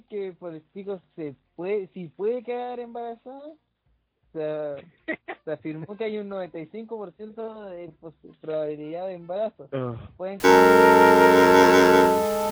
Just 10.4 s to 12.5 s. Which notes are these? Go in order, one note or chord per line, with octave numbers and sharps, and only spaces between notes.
F#2 G#3 A4 A#4